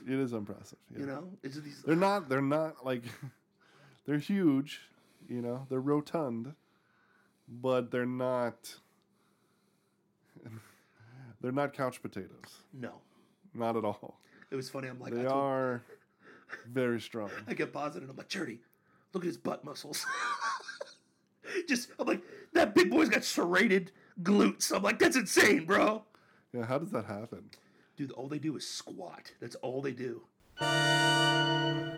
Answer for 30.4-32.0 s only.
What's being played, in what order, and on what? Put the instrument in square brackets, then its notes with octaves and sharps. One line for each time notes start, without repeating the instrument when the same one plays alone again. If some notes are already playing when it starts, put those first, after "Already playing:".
[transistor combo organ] D3 E4 A#4 [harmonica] D5 F5 A#5 [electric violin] F#6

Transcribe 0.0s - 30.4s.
It is impressive. Yeah. You know, it's these. They're not they're not like they're huge, you know, they're rotund, but they're not they're not couch potatoes. No, Not at all. it was funny. I'm like, They are very strong. I get positive. I'm like, Charity, look at his butt muscles. Just, I'm like, that big boy's got serrated glutes. I'm like, that's insane, bro. Yeah, how does that happen? Dude, all they do is squat. That's all they do.